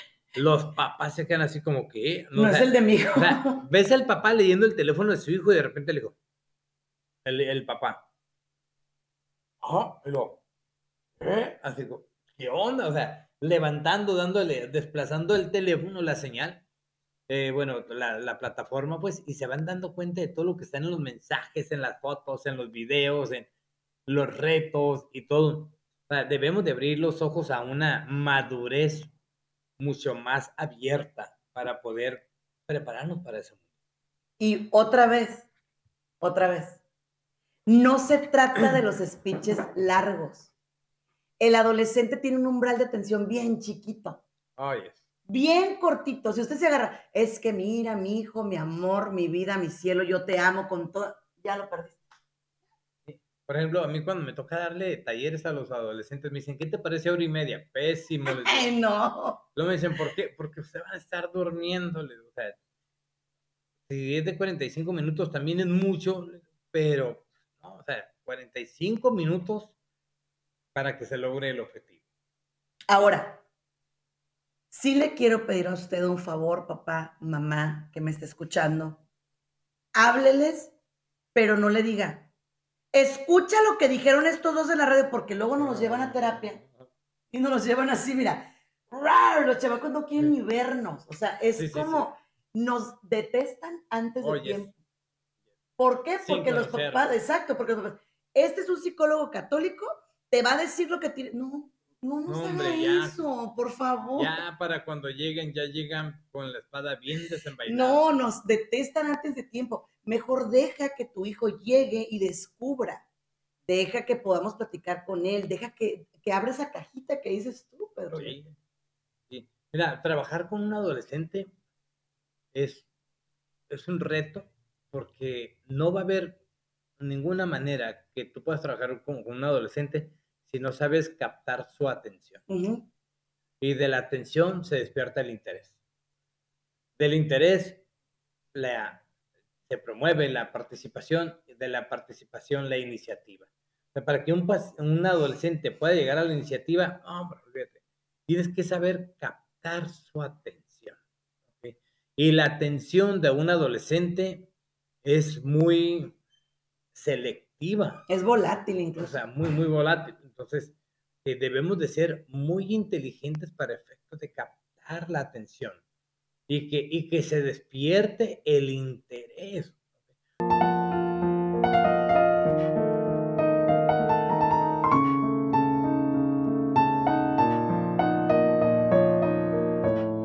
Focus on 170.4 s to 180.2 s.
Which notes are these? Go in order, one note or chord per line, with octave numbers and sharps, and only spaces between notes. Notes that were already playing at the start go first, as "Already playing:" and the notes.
Already playing: F3 A#3 A5
A5
F3 F#5
F4
F3
A#3
F#5
F5
F3 D#5
F5
F4 D#5
D#3
A3
D#3
D#4 D#5
D#3 F5
F#5
A3
A5
D#3 A#5
A5
A#5
D#4
C6
C#3 C#6
A3
C#3 A5
D#4
C#3
A3
C#3 A5
D#4 F#5
A#2 A5
F3
D#4 F#5
A#3 D#5
A#2 D#5
F3 C#5
D#4 D#5
A#3
A2 C#5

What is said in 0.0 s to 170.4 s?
los papás se quedan así como que... No, es el de mi hijo. ves al papá leyendo el teléfono de su hijo y de repente le digo, el, papá. Ah, pero, ¿eh? Así, ¿qué onda? O sea, levantando, dándole, desplazando el teléfono, la señal, eh, bueno, la, plataforma, pues, y se van dando cuenta de todo lo que está en los mensajes, en las fotos, en los videos, en los retos y todo. O sea, debemos de abrir los ojos a una madurez mucho más abierta para poder prepararnos para eso. Y otra vez, otra vez, no se trata de los speeches largos. El adolescente tiene un umbral de atención bien chiquito. Oh, bien cortito. Si usted se agarra, es que mira, mi hijo, mi amor, mi vida, mi cielo, yo te amo con todo, ya lo perdiste. Por ejemplo, a mí cuando me toca darle talleres a los adolescentes, me dicen, ¿qué te parece hora y media? Pésimo. Ay, no. Luego me dicen, ¿por qué? Porque usted va a estar durmiéndole. O sea, si es de 45 minutos también es mucho, pero o sea, 45 minutos para que se logre el objetivo. Ahora, sí le quiero pedir a usted un favor, papá, mamá, que me esté escuchando. Hábleles, pero no le diga, escucha lo que dijeron estos dos en la radio, porque luego nos los llevan a terapia y nos los llevan así, mira, los chavacos no quieren ni vernos. O sea, es como nos detestan antes de tiempo. ¿Por qué? Porque los papás, exacto, porque los papás, este es un psicólogo católico, te va a decir lo que tiene. No, no nos haga eso, por favor. Ya para cuando lleguen, ya llegan con la espada bien desenvainada. No, nos detestan antes de tiempo. Mejor deja que tu hijo llegue y descubra. deja que podamos platicar con él, deja que, que abra esa cajita que dices tú, Pedro. Sí. Mira, trabajar con un adolescente es, es un reto porque no va a haber ninguna manera que tú puedas trabajar con, un adolescente si no sabes captar su atención. Y de la atención se despierta el interés. Del interés la, se promueve la participación, de la participación la iniciativa. para que un, un adolescente pueda llegar a la iniciativa, tienes que saber captar su atención. Y la atención de un adolescente es muy selectiva. Es volátil incluso. O sea, muy, muy volátil. Entonces, eh, debemos de ser muy inteligentes para efectos de captar la atención y que, y que se despierte el interés.